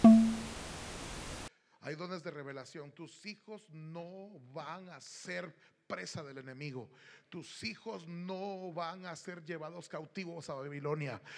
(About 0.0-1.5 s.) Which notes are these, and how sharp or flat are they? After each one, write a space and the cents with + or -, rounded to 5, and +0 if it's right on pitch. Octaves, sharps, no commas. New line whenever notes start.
A3 +35